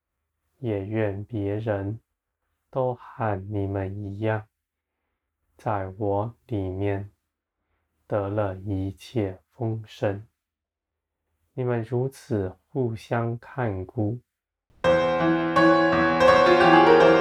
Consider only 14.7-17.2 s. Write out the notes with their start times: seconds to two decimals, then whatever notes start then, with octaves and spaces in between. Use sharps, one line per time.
14.84 E2 C5
15.20 E3
15.56 E3 C#5
15.92 E2
16.20 C5
16.28 E2 C#5
16.46 F4
16.60 E3 G4
16.73 G#4
16.86 A#4
17.00 E3 C5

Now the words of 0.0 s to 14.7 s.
也愿别人都和你们一样，在我里面得了一切丰盛。你们如此互相看顾、